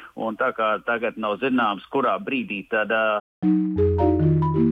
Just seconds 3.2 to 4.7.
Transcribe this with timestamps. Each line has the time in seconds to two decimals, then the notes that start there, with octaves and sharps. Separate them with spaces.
3.43 F#3 D#4
3.76 F2 G#4
3.98 D#4 E4 F#4 D5 F5 A#5
4.20 D#3 F4
4.42 B5
4.54 A#3 E4 G4